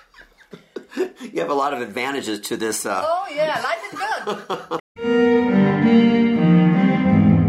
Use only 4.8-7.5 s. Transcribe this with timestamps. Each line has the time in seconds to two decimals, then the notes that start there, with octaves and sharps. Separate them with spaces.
5.00 B3 A#4
5.47 D3 G3
5.82 A#3
6.35 D#3 F3
6.75 G3 C4
7.06 E2 G#2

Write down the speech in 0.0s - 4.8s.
You have a lot of advantages to this. Uh, Oh yeah, life is good.